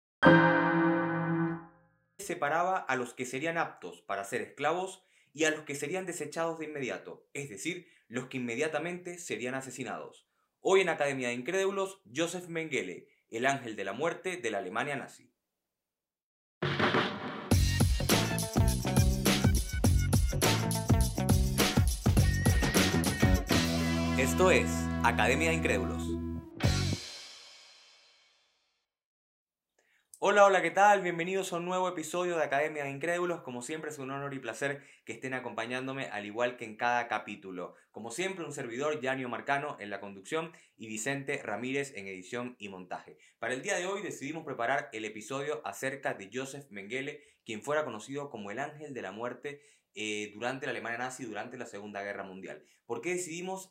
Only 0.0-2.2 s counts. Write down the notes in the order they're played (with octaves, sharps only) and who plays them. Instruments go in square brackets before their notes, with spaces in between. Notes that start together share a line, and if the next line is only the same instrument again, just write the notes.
[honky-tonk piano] A#1 E3 C5 A#5 G6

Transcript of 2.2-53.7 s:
separaba a los que serían aptos para ser esclavos y a los que serían desechados de inmediato, es decir, los que inmediatamente serían asesinados. Hoy en Academia de Incrédulos, Joseph Mengele, el ángel de la muerte de la Alemania nazi. Esto es Academia de Incrédulos. Hola, hola, ¿qué tal? Bienvenidos a un nuevo episodio de Academia de Incrédulos. Como siempre es un honor y placer que estén acompañándome al igual que en cada capítulo. Como siempre un servidor, Yanio Marcano en la conducción y Vicente Ramírez en edición y montaje. Para el día de hoy decidimos preparar el episodio acerca de Joseph Mengele, quien fuera conocido como el ángel de la muerte eh, durante la Alemania nazi, durante la Segunda Guerra Mundial. ¿Por qué decidimos